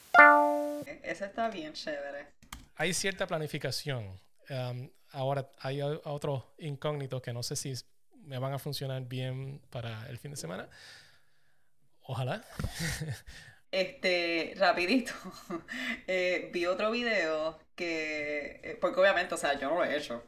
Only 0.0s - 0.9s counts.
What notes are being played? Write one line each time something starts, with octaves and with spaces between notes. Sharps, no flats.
D4 F5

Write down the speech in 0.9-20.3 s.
eso está bien chévere. Hay cierta planificación. Um, ahora hay otros incógnitos que no sé si me van a funcionar bien para el fin de semana. Ojalá. Este, rapidito, eh, vi otro video que, eh, porque obviamente, o sea, yo no lo he hecho